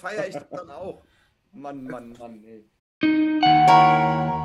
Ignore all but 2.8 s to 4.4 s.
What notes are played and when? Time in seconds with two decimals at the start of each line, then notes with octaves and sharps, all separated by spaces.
3.03 D#4
3.43 D#2 F#5
3.67 E4 A#4 C#5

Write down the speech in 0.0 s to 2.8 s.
Feier ich doch dann auch. Mann, Mann, Mann, ey.